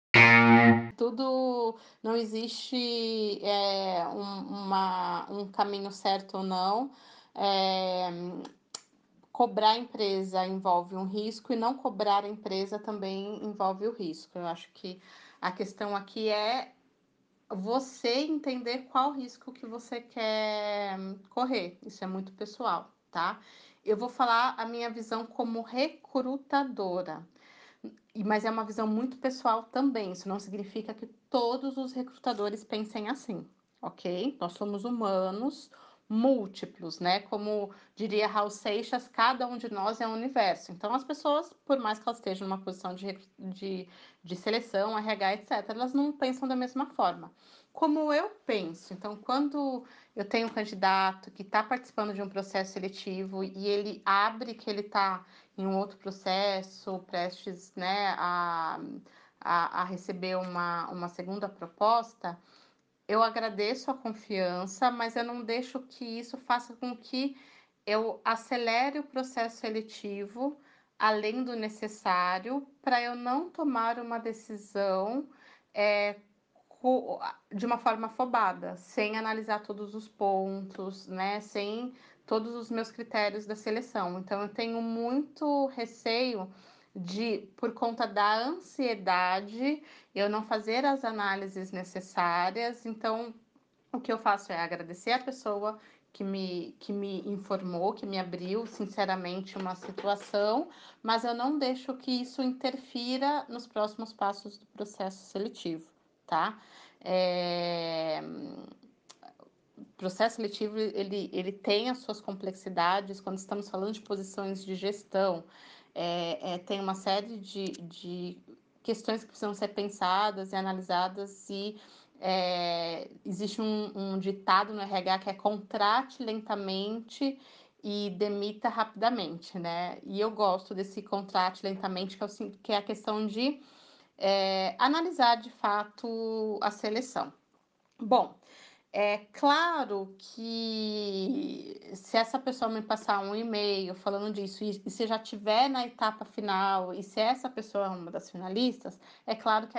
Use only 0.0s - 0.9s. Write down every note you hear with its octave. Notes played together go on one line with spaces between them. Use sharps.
A#2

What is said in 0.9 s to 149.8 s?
Tudo não existe é, um, uma, um caminho certo ou não. É, cobrar a empresa envolve um risco e não cobrar a empresa também envolve o risco. Eu acho que a questão aqui é você entender qual risco que você quer correr. Isso é muito pessoal, tá? Eu vou falar a minha visão como recrutadora. Mas é uma visão muito pessoal também. Isso não significa que todos os recrutadores pensem assim, ok? Nós somos humanos, múltiplos, né? Como diria Raul Seixas, cada um de nós é um universo. Então, as pessoas, por mais que elas estejam numa posição de, de, de seleção, RH, etc., elas não pensam da mesma forma. Como eu penso. Então, quando eu tenho um candidato que está participando de um processo seletivo e ele abre que ele está em um outro processo, prestes né, a, a, a receber uma, uma segunda proposta, eu agradeço a confiança, mas eu não deixo que isso faça com que eu acelere o processo seletivo além do necessário para eu não tomar uma decisão é, de uma forma afobada, sem analisar todos os pontos, né, sem todos os meus critérios da seleção. Então eu tenho muito receio de, por conta da ansiedade, eu não fazer as análises necessárias. Então, o que eu faço é agradecer a pessoa que me, que me informou, que me abriu sinceramente uma situação, mas eu não deixo que isso interfira nos próximos passos do processo seletivo, tá? É... O processo seletivo ele, ele tem as suas complexidades quando estamos falando de posições de gestão, é, é, tem uma série de, de questões que precisam ser pensadas e analisadas e é, existe um, um, ditado no RH que é contrate lentamente e demita rapidamente, né? E eu gosto desse contrate lentamente, que é, o, que é a questão de é, analisar de fato a seleção. Bom, é claro que se essa pessoa me passar um e-mail falando disso, e, se já tiver na etapa final, e se essa pessoa é uma das finalistas, é claro que